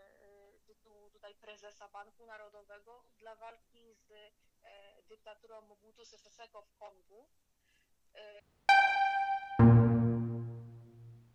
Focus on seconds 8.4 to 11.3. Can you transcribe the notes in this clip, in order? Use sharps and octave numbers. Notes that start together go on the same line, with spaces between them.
G5
A#2